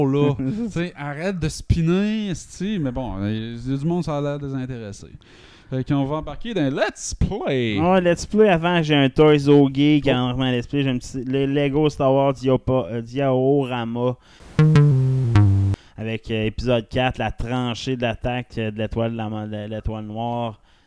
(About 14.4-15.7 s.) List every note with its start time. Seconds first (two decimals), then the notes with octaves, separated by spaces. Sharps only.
14.59 D#3
14.75 D3
14.91 C3
15.24 A#2
15.35 G#2
15.46 G2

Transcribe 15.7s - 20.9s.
avec euh, épisode 4, la tranchée de l'attaque euh, de l'étoile de l'étoile noire.